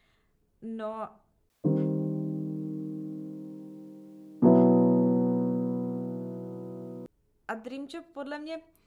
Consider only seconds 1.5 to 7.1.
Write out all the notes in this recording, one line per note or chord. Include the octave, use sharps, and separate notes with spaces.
D#3 G3 C4
B2 F#3 B3 E4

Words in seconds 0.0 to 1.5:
No